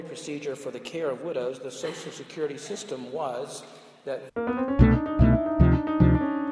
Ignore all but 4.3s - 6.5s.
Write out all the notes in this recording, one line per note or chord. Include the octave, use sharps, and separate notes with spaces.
A#3
B3
C4
C#4
C2 B2 F#3 A3 D4
D#4
D#4
C2 B2 F#3 A3 E4
E4
D#4
D2 C3 F3 D#4
D4
D#4
D2 C3 F3 D4
D4
C#4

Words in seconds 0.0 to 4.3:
procedure for the care of widows, the Social Security system was that